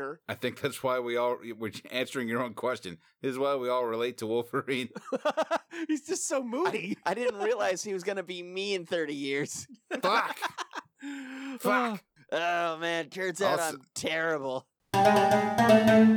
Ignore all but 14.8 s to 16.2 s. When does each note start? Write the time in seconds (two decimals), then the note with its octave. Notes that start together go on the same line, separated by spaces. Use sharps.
14.94 G3
15.05 G#3
15.16 G3
15.31 G#3
15.58 A#3
15.69 A3
15.87 A3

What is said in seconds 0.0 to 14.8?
her. I think that's why we all, we're answering your own question. This is why we all relate to Wolverine. He's just so I, moody. I didn't realize he was going to be me in 30 years. Fuck. Fuck. Oh man, turns out Also- I'm terrible.